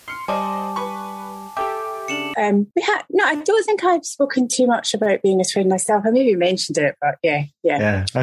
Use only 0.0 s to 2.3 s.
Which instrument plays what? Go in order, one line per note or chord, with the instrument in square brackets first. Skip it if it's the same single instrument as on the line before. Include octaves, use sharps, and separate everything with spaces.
[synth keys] C6 [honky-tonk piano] F6 C#7
[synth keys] G3 [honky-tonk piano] C5 D5 D#5 [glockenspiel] G#5 A5 D6
[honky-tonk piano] B4 B5 C#6
[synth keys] G4 A4 E5 [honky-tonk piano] G5 [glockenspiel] D6
[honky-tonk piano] C#3 D4 [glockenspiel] C#7 E7 F#7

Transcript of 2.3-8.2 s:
Um, we had no. I don't think I've spoken too much about being a twin myself. I maybe mentioned it, but yeah, yeah, yeah.